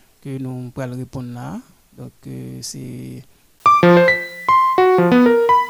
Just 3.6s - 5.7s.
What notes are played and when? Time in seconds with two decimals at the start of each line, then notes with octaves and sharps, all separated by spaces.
3.66 D6
3.83 F3
3.97 C5
4.08 B6
4.49 C6
4.78 F#4
4.98 F3
5.12 B3
5.26 A#4
5.49 B5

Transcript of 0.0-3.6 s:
que nous allons répondre là. Donc euh, c'est